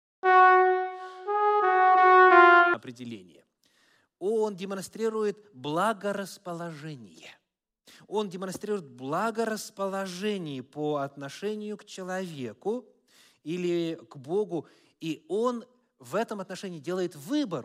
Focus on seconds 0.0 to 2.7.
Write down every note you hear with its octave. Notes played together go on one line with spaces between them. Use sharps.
F#4
G#4
F#4
F#4
F4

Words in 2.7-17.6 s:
определение? Он демонстрирует благорасположение. Он демонстрирует благорасположение по отношению к человеку или к Богу, и он в этом отношении делает выбор,